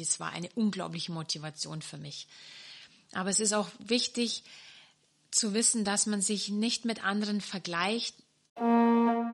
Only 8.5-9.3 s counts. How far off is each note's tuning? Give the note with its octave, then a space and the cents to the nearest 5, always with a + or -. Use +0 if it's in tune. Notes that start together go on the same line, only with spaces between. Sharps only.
A#3 +0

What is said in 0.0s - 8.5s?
Das war eine unglaubliche Motivation für mich. Aber es ist auch wichtig zu wissen, dass man sich nicht mit anderen vergleicht,